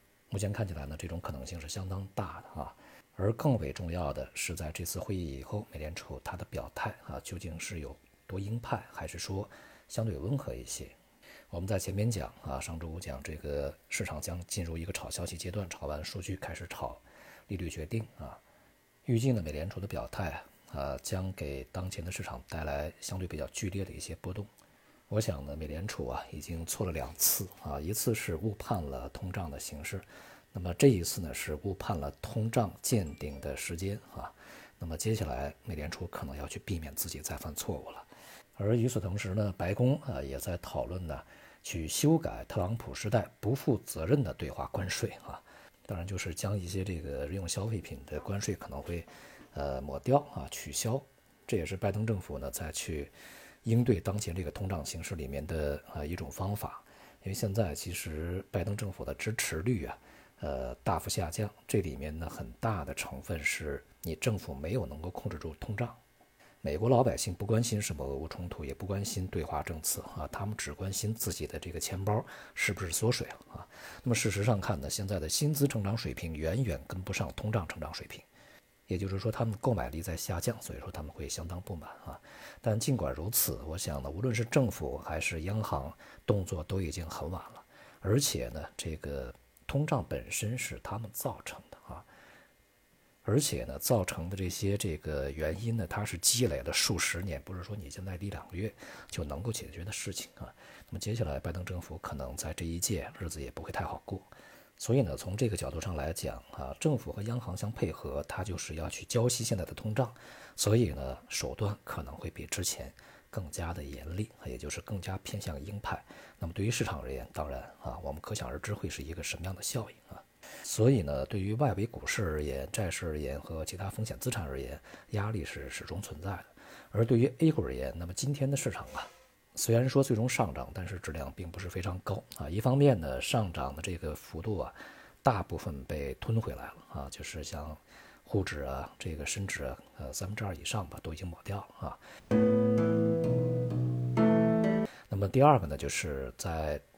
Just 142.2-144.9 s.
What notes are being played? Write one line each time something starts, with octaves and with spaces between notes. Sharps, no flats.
A2 B3
E3
B1
B1
E3 A3
G3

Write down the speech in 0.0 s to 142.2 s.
目前看起来呢，这种可能性是相当大的啊。而更为重要的是，在这次会议以后，美联储它的表态啊，究竟是有多鹰派，还是说相对温和一些？我们在前面讲啊，上周五讲这个市场将进入一个炒消息阶段，炒完数据开始炒利率决定啊。预计呢，美联储的表态啊，将给当前的市场带来相对比较剧烈的一些波动。我想呢，美联储啊已经错了两次啊，一次是误判了通胀的形势，那么这一次呢是误判了通胀见顶的时间啊，那么接下来美联储可能要去避免自己再犯错误了。而与此同时呢，白宫啊也在讨论呢，去修改特朗普时代不负责任的对华关税啊，当然就是将一些这个日用消费品的关税可能会呃抹掉啊取消，这也是拜登政府呢在去应对当前这个通胀形势里面的啊一种方法。因为现在其实拜登政府的支持率啊，呃大幅下降，这里面呢很大的成分是你政府没有能够控制住通胀。美国老百姓不关心什么俄乌冲突，也不关心对华政策啊，他们只关心自己的这个钱包是不是缩水了啊。那么事实上看呢，现在的薪资成长水平远远跟不上通胀成长水平。也就是说，他们购买力在下降，所以说他们会相当不满啊。但尽管如此，我想呢，无论是政府还是央行，动作都已经很晚了。而且呢，这个通胀本身是他们造成的啊。而且呢，造成的这些这个原因呢，它是积累了数十年，不是说你现在一两个月就能够解决的事情啊。那么接下来，拜登政府可能在这一届日子也不会太好过。所以呢，从这个角度上来讲啊，政府和央行相配合，它就是要去浇熄现在的通胀，所以呢，手段可能会比之前更加的严厉，也就是更加偏向鹰派。那么对于市场而言，当然啊，我们可想而知会是一个什么样的效应啊。所以呢，对于外围股市而言、债市而言和其他风险资产而言，压力是始终存在的。而对于 A 股而言，那么今天的市场啊。虽然说最终上涨，但是质量并不是非常高啊。一方面呢，上涨的这个幅度啊，大部分被吞回来了啊，就是像沪指啊，这个深指啊，呃三分之二以上吧，都已经抹掉了啊。